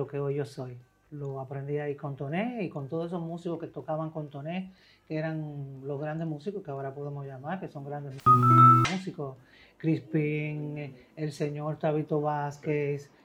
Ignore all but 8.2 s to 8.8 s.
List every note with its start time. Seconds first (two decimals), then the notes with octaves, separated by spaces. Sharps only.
8.26 B2 D#6
8.43 E6
8.50 E4
8.58 E6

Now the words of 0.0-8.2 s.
lo que hoy yo soy. Lo aprendí ahí con Toné y con todos esos músicos que tocaban con Toné, que eran los grandes músicos que ahora podemos llamar, que son grandes